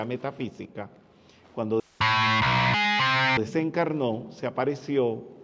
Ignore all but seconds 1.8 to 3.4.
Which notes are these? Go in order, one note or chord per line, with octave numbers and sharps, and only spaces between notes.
A2
B1
G#3
C3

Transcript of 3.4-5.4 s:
desencarnó, se apareció